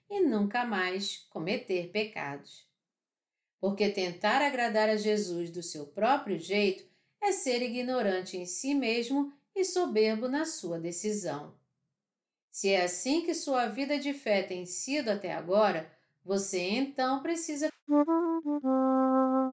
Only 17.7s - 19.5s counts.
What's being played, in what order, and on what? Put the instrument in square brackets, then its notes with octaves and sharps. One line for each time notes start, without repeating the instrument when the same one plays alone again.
[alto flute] D4
E4
F4
E4
D4
C4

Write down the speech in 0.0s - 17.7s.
e nunca mais cometer pecados porque tentar agradar a Jesus do seu próprio jeito é ser ignorante em si mesmo e soberbo na sua decisão. Se é assim que sua vida de fé tem sido até agora, você então precisa